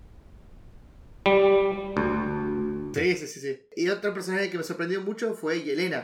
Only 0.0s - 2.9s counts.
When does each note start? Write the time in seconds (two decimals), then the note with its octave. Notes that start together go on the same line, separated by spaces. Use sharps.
1.26 G3
1.97 D2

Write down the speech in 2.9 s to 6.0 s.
Sí, sí, sí, sí. Y otro personaje que me sorprendió mucho fue Yelena.